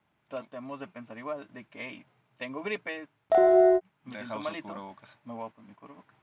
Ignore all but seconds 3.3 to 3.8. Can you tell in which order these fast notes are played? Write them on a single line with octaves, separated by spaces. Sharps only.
E5 F#5 F#4